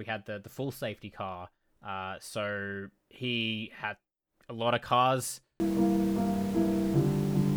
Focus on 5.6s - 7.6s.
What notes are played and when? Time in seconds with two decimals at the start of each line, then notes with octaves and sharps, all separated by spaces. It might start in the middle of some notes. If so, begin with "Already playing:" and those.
Already playing: G2 E3 A#3 E4
5.76 G2 E3 A#3 E4
6.16 G2 E3 A#3 E4
6.54 G2 E3 A#3 E4
6.94 F2 D3 G3
7.34 D3 G3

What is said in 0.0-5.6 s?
We had the the full safety car. Uh, so he had a lot of cars